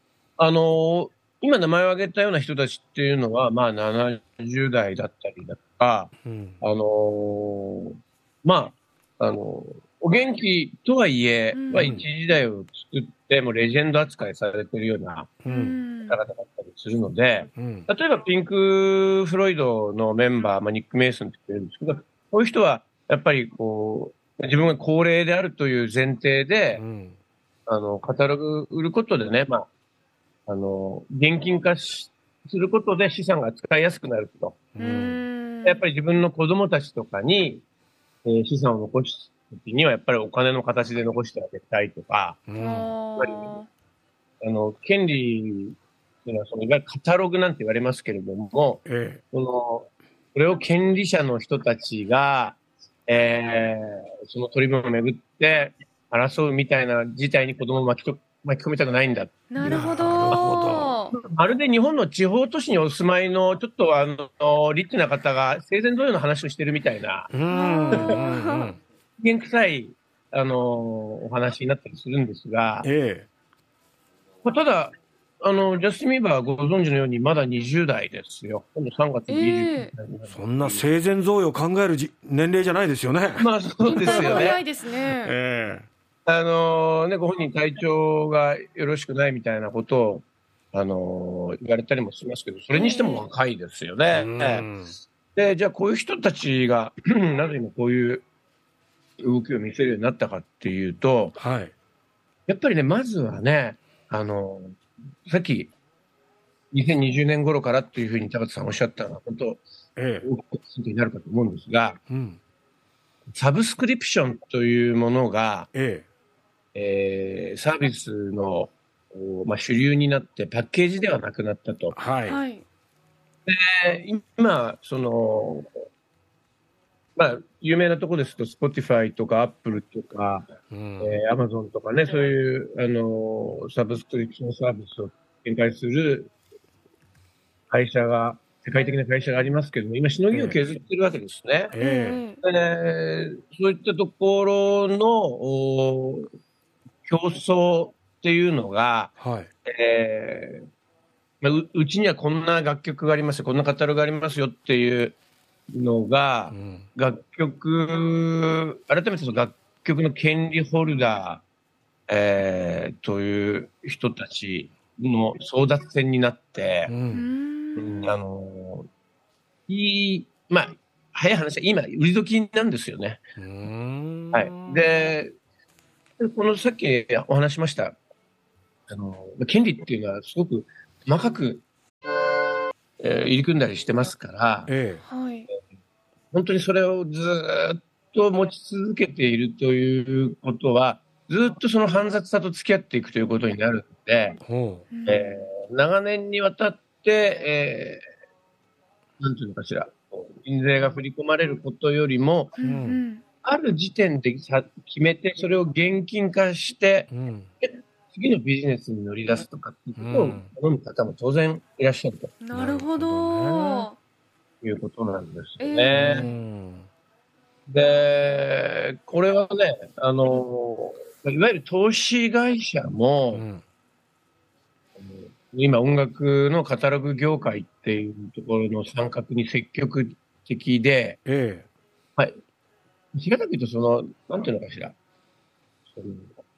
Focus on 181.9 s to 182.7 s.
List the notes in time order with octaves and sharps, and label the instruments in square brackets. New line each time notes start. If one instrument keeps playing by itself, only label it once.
[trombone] D3 [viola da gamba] C5 [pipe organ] F#6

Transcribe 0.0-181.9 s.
あのー今名前を挙げたような人たちっていうのは、まあ70代だったりだとか、えうん。あのーまあ、あのーお元気とはいえ、うんまあ一時代を作ってもレジェンド扱いされてるような方々だったりするので、うん。例えばピンク・フロイドのメンバー、まあ、ニック・メイソンって言ってるんですけど、こういう人はやっぱりこう、自分が高齢であるという前提でう、ん。あの、カタログ売ることでね、まあ、あの、現金化しすることで資産が使いやすくなると。やっぱり自分の子供たちとかに、えー資産を残すときには、やっぱりお金の形で残してあげたいとか、うん。あーあの、権利っていうのは、その、いわゆるカタログなんて言われますけれども、えその、これを権利者の人たちが、えー、その取り分をめぐって争うみたいな事態に子供を巻きと巻き込みたくないんだ。なるほなるほど。まるで日本の地方都市にお住まいの、ちょっとあの、リッチな方が生前同様の話をしてるみたいな、えうん。うん。うん。人間臭い、あの、お話になったりするんですが、えまあただ、あの、ジャスティン・ビーバーはご存知のようにまだ20代ですよ。今度3月29日え そんな生前贈与を考えるじ年齢じゃないですよね。まあそうですよね。早いですね。えあのね、ご本人体調がよろしくないみたいなことを、あの言われたりもしますけど、それにしても若いですよえね。うんで、じゃあこういう人たちが、なぜ今こういう動きを見せるようになったかっていうと、はい。やっぱりね、まずはね、あのさっき、2020年頃からっていうふうに田畑さんおっしゃったのは、本当、ええ大きなヒントになるかと思うんですが、うん。サブスクリプションというものが、ええーサービスの、おまあ、主流になってパッケージではなくなったとえ。。はい。はい。で今、その、まあ、有名なところですと、Spotify とか Apple とか、うんえー Amazon とかね、そういう、あの、サブスクリプションサービスを 展開する会社が、世界的な会社がありますけども、今、しのぎを削ってるわけですね。えでね、そういったところのお競争っていうのが、え。はい。えーまあううちにはこんな楽曲がありますよ、こんなカタログがありますよっていうのがう、ん。楽曲、改めてその楽曲の権利ホルダー、えーという人たちの争奪戦になってう、。うんんあのいい、まあ、早い話は今、売り時なんですよね。うんはい。、で、このさっきお話ししました、あの、権利っていうのはすごく細かく、